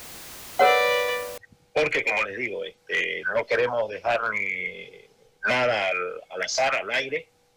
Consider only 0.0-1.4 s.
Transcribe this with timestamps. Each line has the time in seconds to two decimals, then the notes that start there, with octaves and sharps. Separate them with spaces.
0.59 A#4 B4 C#5 D5 F#5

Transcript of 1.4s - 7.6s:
Porque, como les digo, este, no queremos dejar ni nada al, al azar, al aire.